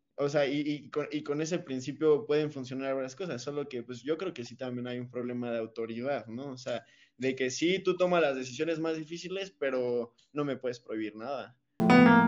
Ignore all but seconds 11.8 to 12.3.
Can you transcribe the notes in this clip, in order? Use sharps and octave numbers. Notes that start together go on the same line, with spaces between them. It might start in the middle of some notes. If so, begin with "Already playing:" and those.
Already playing: A2 F3 G#3
B3
A2
A#3